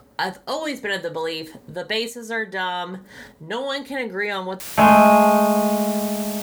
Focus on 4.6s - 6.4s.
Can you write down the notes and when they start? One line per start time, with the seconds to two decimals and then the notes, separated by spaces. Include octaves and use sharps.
4.77 G#3 A3